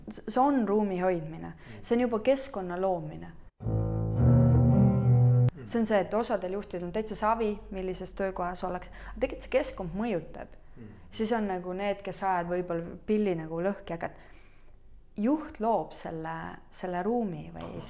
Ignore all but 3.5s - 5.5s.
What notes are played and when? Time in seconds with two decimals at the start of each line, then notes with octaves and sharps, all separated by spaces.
3.62 A1
4.12 D#2 B2
4.67 C3 G3
5.04 B2